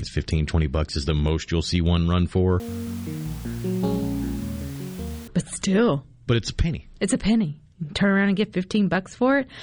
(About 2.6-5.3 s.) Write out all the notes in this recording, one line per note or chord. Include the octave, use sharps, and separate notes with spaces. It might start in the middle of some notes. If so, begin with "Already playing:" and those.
Already playing: A#3
F#2
F#2
D#3
A#1
A#2
F#3
A#1 G#3 C#4
A#1
A#2
D#2
C#3
F#3
D#2 A#3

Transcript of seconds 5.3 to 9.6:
But still, But it's a penny. It's a penny. Turn around and get 15 bucks for it.